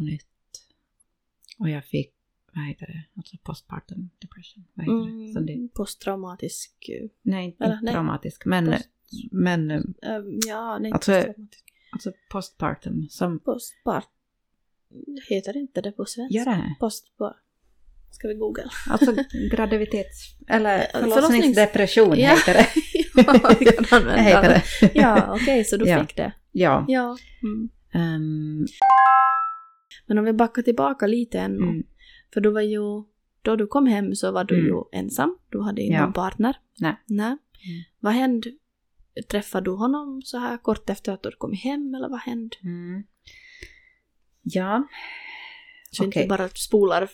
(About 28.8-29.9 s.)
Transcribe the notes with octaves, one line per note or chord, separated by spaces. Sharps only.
G5
C6
G#6
E6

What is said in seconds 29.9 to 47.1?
Men om vi backar tillbaka lite ännu. mm, För du var ju... Då du kom hem så var du Mm. ju ensam. Du hade ingen Ja. partner. Nej. Nej. Vad hände? Träffade du honom så här kort efter att du kom hem eller vad hände? mm. Ja. Så Okej. inte bara spolar